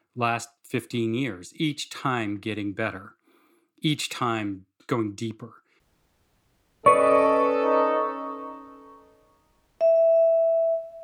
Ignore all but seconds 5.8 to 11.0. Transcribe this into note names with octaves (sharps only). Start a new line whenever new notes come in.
C#4 A4 B4 D5 D#5 C#6
D#4
E5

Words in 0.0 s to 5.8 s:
last 15 years, each time getting better, each time going deeper.